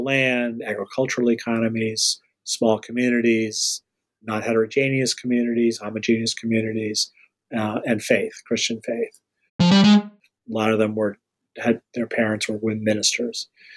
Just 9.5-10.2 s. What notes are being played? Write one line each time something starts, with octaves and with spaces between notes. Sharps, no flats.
F3
G3
G#3